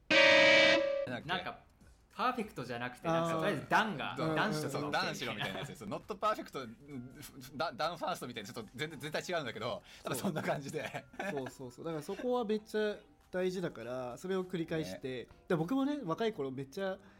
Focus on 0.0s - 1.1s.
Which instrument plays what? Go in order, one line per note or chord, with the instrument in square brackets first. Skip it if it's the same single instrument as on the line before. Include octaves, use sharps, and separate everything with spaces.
[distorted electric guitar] D#4 E4 [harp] C#5 D5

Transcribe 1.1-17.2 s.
なんかパーフェクトじゃなくてなんかとりあえず段が男子とか。男子のみたいなやつですノットパーフェクトダダウンファーストみたいなちょっと全然絶対違うんだけど多分そんな感じで。そうそうそう。だからそこはめっちゃ大事だからそれを繰り返して、で僕もね若い頃めっちゃ